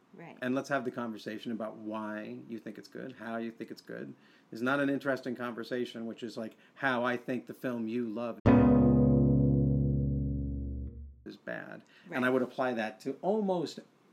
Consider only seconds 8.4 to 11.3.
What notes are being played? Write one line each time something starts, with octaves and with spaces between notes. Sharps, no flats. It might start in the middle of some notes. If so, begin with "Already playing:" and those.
C#2 A#2 C#3 B3